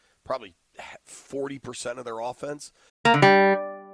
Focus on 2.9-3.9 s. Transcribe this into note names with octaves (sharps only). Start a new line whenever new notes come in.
A#3
D3
G3